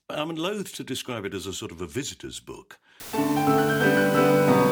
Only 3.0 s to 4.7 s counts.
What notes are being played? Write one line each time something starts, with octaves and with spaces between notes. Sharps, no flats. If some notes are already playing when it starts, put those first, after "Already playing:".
D3 A3 A5
G5
D3 A3 E6
F#6
G6
D3 G3 B3 G6
F#6
D3 G3 B3 E6
B2 F#3 B3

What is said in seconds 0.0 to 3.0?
I'm loath to describe it as a sort of a visitor's book